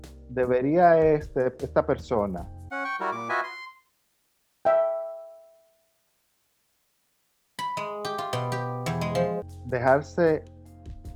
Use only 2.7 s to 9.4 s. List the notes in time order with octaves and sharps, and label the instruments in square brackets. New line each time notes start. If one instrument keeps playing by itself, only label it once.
[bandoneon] C#4 F#5
G5 C#6
G3 E4 F#4 A#4
A#2 D6
F4 F#4 B4 D#5 E5 G#5
C6
[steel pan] E5 G5
[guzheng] B5
G#3
G4
F4
B2
G4
E2
G#3
F3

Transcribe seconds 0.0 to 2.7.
¿Debería este, esta persona